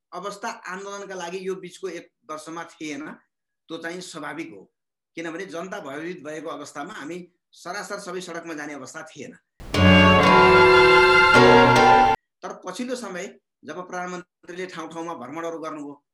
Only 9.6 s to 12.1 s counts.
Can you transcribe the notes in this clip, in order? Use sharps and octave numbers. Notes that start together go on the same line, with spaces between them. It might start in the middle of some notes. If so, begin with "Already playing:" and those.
F#2 D3 G#3 C#5
E3 F#4 C5 A5 F6
B2 C#4 A#4
B3 A4 G5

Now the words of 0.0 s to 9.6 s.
अवस्था आन्दोलनका लागि यो बिचको एक वर्षमा थिएन त्यो चाहिँ स्वाभाविक हो। किनभने जनता भयभीत भएको अवस्थामा हामी सरासर सबै सडकमा जाने अवस्था थिएन।